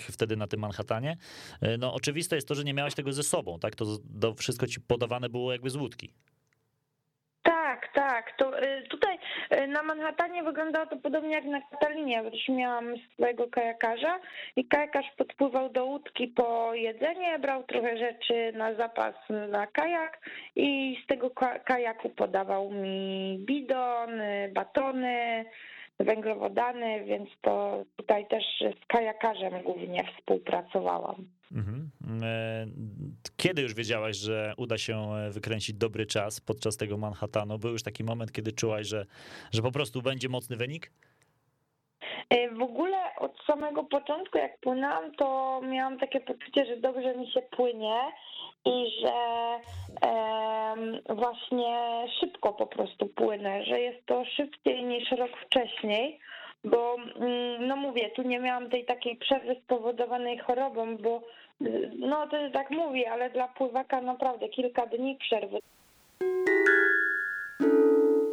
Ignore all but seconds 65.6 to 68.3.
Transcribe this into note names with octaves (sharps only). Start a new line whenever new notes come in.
F#4
E4 G4 G#4 A#6 B6
F6 F#6 G#6 A6
C#4 D4 E4 A4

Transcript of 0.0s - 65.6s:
wtedy na tym Manhattanie. Y, no oczywiste jest to, że nie miałaś tego ze sobą, tak? To, to wszystko ci podawane było jakby z łódki. Tak, tak. To, y, tutaj na Manhattanie wyglądało to podobnie jak na Katalinie, bo miałam swojego kajakarza i kajakarz podpływał do łódki po jedzenie, brał trochę rzeczy na zapas na kajak i z tego kajaku podawał mi bidon, batony, węglowodany, więc to tutaj też z kajakarzem głównie współpracowałam. Mhm. E, kiedy już wiedziałaś, że uda się wykręcić dobry czas podczas tego Manhattanu? Był już taki moment, kiedy czułaś, że, że po prostu będzie mocny wynik? E, w ogóle od samego początku, jak płynęłam, to miałam takie poczucie, że dobrze mi się płynie i że właśnie szybko po prostu płynę, że jest to szybciej niż rok wcześniej, bo mm, no mówię, tu nie miałam tej takiej przerwy spowodowanej chorobą, bo no to tak mówię, ale dla pływaka naprawdę kilka dni przerwy